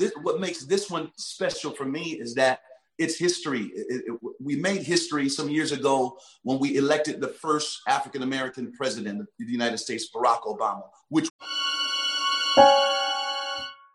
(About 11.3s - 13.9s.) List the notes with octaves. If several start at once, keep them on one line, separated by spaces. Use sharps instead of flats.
C#6 F6 F#6
C#5 G5 G#5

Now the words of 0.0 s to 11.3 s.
this, what makes this one special for me is that it's history. It, it, we made history some years ago when we elected the first African American president of the United States, Barack Obama, which